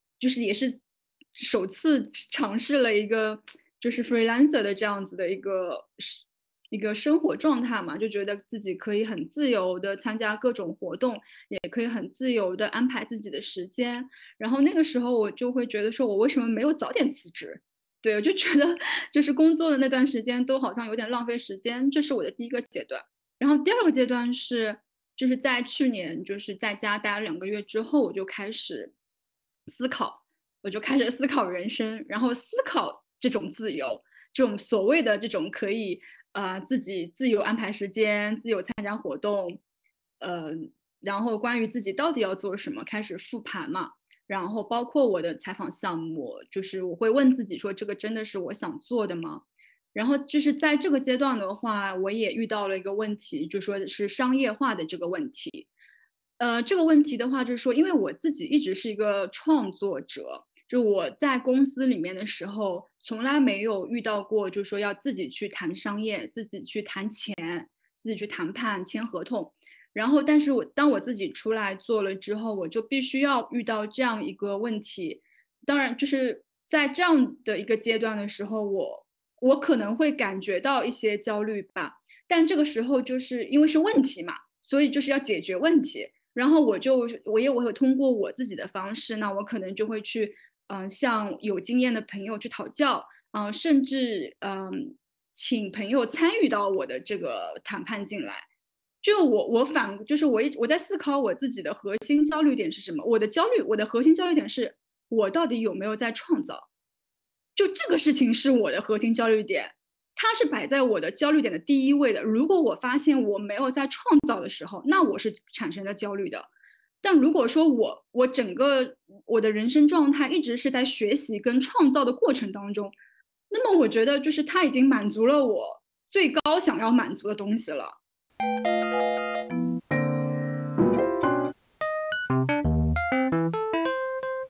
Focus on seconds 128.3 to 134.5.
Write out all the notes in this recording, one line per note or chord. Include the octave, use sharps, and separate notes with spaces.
A3 B4 G5
A3 F4 D#5 F5
B4 F#5 G#5
F3 B3 E4
D3 A#3 C4 A#6 D7
C#2 A#2 F#3 B3
E4 F4 G4 C5
B2 C#4 D4 G5 C6 F#6
D#5
F#6
C3
D4
D#2
F5
C4
E3
A4
E4
C5
C5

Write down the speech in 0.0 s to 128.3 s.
就是也是首次尝试了一个。就是 freelancer 的这样子的一个 一个生活状态嘛，就觉得自己可以很自由的参加各种活动，也可以很自由的安排自己的时间。然后那个时候我就会觉得说，我为什么没有早点辞职？对我就觉得就是工作的那段时间都好像有点浪费时间。这是我的第一个阶段。然后第二个阶段是就是在去年就是在家待了两个月之后，我就开始思考，我就开始思考人生，然后思考。这种自由，这种所谓的这种可以啊自己自由安排时间、自由参加活动，呃，然后关于自己到底要做什么，开始复盘嘛。然后包括我的采访项目，就是我会问自己说，这个真的是我想做的吗？然后就是在这个阶段的话，我也遇到了一个问题，就说是商业化的这个问题。呃，这个问题的话，就是说，因为我自己一直是一个创作者。就我在公司里面的时候，从来没有遇到过，就是说要自己去谈商业，自己去谈钱，自己去谈判签合同。然后，但是我当我自己出来做了之后，我就必须要遇到这样一个问题。当然，就是在这样的一个阶段的时候，我我可能会感觉到一些焦虑吧。但这个时候就是因为是问题嘛，所以就是要解决问题。然后我就我也我会通过我自己的方式，那我可能就会去。嗯，向有经验的朋友去讨教，嗯，甚至嗯，请朋友参与到我的这个谈判进来。就我，我反就是我一我在思考我自己的核心焦虑点是什么。我的焦虑，我的核心焦虑点是我到底有没有在创造？就这个事情是我的核心焦虑点，它是摆在我的焦虑点的第一位的。如果我发现我没有在创造的时候，那我是产生了焦虑的。但如果说我我整个我的人生状态一直是在学习跟创造的过程当中，那么我觉得就是他已经满足了我最高想要满足的东西了。